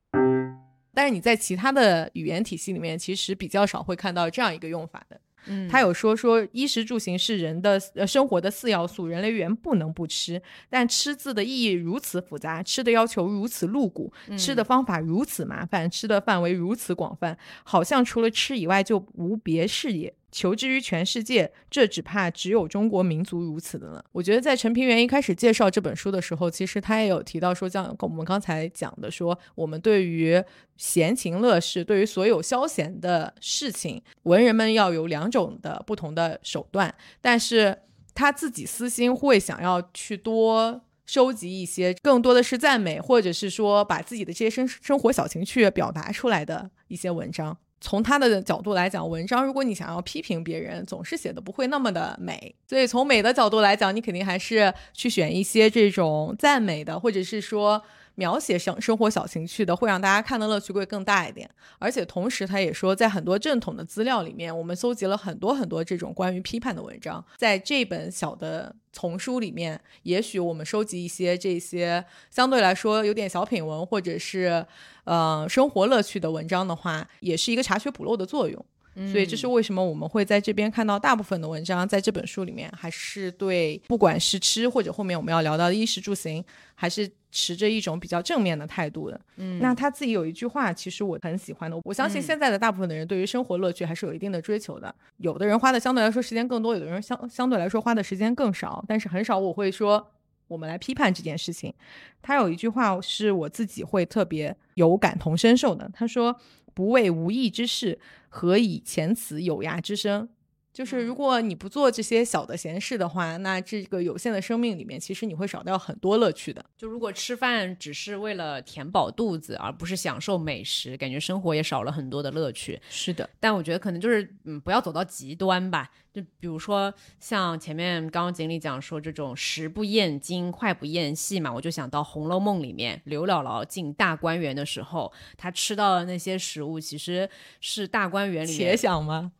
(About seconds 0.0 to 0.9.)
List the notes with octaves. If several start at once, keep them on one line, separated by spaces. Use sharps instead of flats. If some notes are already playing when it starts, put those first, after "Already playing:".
C3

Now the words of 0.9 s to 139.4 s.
但是你在其他的语言体系里面，其实比较少会看到这样一个用法的。嗯，他有说说衣食住行是人的呃生活的四要素，人类原不能不吃。但吃字的意义如此复杂，吃的要求如此露骨，吃的方法如此麻烦，吃的范围如此广泛，好像除了吃以外就无别事也。求之于全世界，这只怕只有中国民族如此的呢。我觉得在陈平原一开始介绍这本书的时候，其实他也有提到说，像我们刚才讲的，说我们对于闲情乐事，对于所有消闲的事情，文人们要有两种的不同的手段。但是他自己私心会想要去多收集一些，更多的是赞美，或者是说把自己的这些生生活小情趣表达出来的一些文章。从他的角度来讲，文章如果你想要批评别人，总是写的不会那么的美。所以从美的角度来讲，你肯定还是去选一些这种赞美的，或者是说。描写生生活小情趣的，会让大家看的乐趣会更大一点。而且同时，他也说，在很多正统的资料里面，我们搜集了很多很多这种关于批判的文章。在这本小的丛书里面，也许我们收集一些这些相对来说有点小品文或者是呃生活乐趣的文章的话，也是一个查缺补漏的作用。所以这是为什么我们会在这边看到大部分的文章，在这本书里面还是对不管是吃或者后面我们要聊到的衣食住行，还是持着一种比较正面的态度的。嗯，那他自己有一句话，其实我很喜欢的。我相信现在的大部分的人对于生活乐趣还是有一定的追求的。有的人花的相对来说时间更多，有的人相相对来说花的时间更少。但是很少我会说我们来批判这件事情。他有一句话是我自己会特别有感同身受的。他说。不为无益之事，何以遣此有涯之生？就是如果你不做这些小的闲事的话，那这个有限的生命里面，其实你会少掉很多乐趣的。就如果吃饭只是为了填饱肚子，而不是享受美食，感觉生活也少了很多的乐趣。是的，但我觉得可能就是嗯，不要走到极端吧。就比如说像前面刚刚锦鲤讲说这种食不厌精，脍不厌细嘛，我就想到《红楼梦》里面刘姥姥进大观园的时候，她吃到的那些食物其实是大观园里面茄想吗？